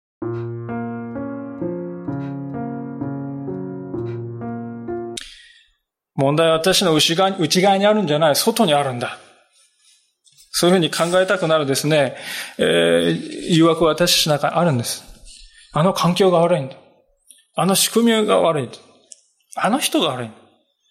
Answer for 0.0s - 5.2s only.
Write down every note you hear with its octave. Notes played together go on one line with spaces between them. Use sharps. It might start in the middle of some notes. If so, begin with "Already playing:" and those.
A#2
A#3
C#4
F3
C#3
A#3
C#3
F#3
A#2
A#3
F4